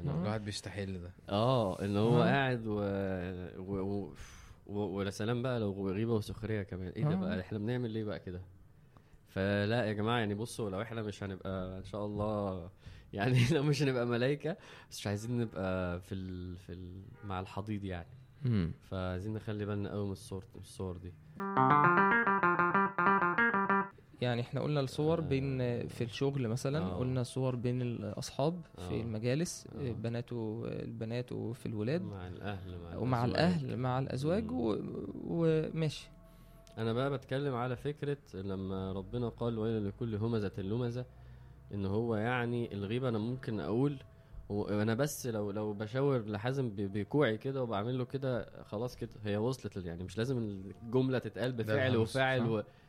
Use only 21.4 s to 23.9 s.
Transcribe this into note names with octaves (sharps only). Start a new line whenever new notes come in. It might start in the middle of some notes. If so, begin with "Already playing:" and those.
Already playing: G3
C3
D3
F3
G3
A#3
G3
F3
F3
G3
F3
G3
F3
A#3
G3
G3